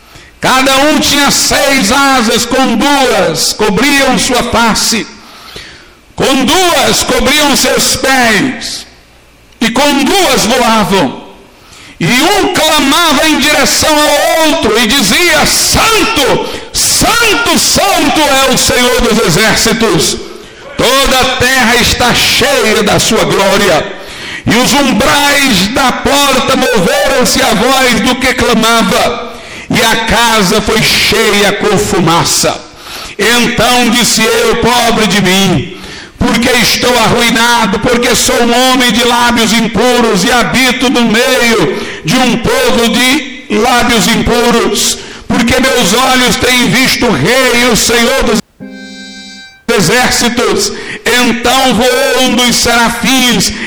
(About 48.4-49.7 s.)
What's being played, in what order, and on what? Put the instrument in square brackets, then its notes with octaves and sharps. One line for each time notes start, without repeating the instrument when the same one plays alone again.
[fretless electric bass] G3 G#3 C4 [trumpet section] C5 G5